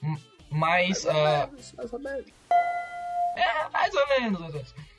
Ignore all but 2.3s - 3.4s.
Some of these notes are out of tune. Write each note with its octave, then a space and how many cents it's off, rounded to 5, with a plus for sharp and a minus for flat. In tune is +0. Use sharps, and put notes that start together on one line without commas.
F5 +15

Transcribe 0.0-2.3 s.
Mas. Mais ou, uh, menos, mais ou menos.